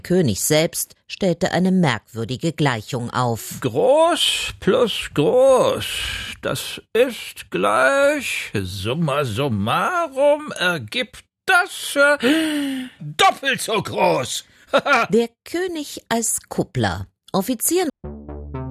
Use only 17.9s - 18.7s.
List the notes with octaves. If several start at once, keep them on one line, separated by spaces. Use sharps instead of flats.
D2
D2
C3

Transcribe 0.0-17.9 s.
König selbst stellte eine merkwürdige Gleichung auf. Groß plus groß, das ist gleich summa summarum ergibt das äh, doppelt so groß. der König als Kuppler. Offizieren